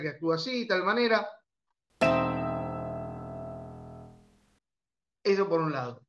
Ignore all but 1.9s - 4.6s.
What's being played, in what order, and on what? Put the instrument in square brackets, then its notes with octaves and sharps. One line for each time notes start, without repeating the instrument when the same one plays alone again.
[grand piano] E1 E5 E7 [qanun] C4 D#4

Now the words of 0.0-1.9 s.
que actúe así, de tal manera.